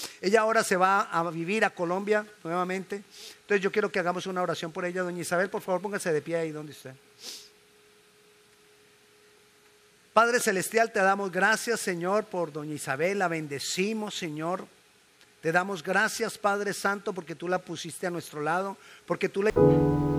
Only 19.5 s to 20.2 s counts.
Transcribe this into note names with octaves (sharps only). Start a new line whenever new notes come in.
E2 D3 G#4 B4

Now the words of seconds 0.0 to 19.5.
Ella ahora se va a vivir a Colombia nuevamente. Entonces yo quiero que hagamos una oración por ella. Doña Isabel, por favor, póngase de pie ahí donde esté. Padre Celestial, te damos gracias, Señor, por doña Isabel, la bendecimos, Señor. Te damos gracias, Padre Santo, porque tú la pusiste a nuestro lado, porque tú la